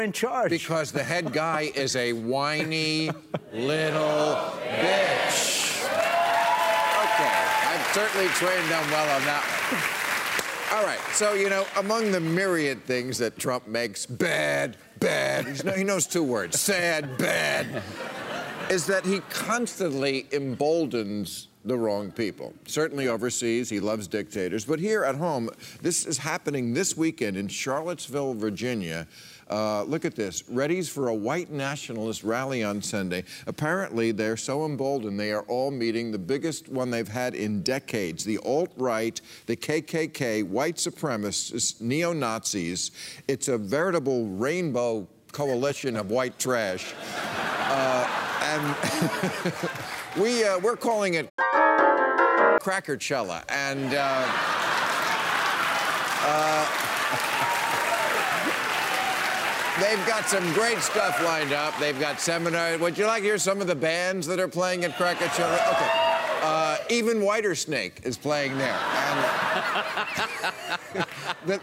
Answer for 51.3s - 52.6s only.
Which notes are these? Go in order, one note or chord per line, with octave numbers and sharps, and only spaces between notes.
C5 F#5 A#5 D6
D#4 G#4 A4 C#5
F3 C#4 E4 G4
C4
C4 E4 A#4 F#5
G3 G#3 A#3 C#4